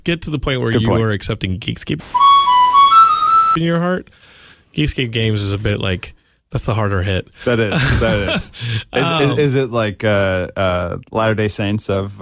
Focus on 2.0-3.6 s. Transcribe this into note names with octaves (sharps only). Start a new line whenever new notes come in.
B5
C#6
B5
C#6
E6
D#6
E6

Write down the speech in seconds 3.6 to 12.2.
in your heart. Geekscape Games is a bit like that's the harder hit. That is. That is. Is, Um, is, is it like uh, uh, Latter day Saints of.